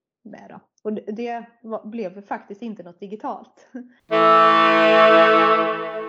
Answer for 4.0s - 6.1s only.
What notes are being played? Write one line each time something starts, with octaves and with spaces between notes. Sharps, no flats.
E3 A3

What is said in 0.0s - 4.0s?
med. Då. Och det, det var, blev faktiskt inte något digitalt